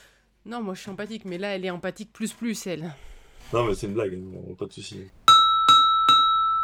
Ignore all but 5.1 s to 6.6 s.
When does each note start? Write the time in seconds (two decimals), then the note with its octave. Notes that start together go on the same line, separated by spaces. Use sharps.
5.28 E6
5.69 E6
6.09 E6